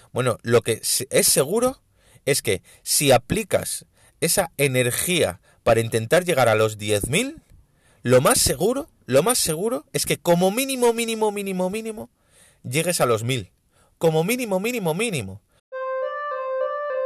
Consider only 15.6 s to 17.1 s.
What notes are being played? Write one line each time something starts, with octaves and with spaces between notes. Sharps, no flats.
C5
D5
C5
D5
C5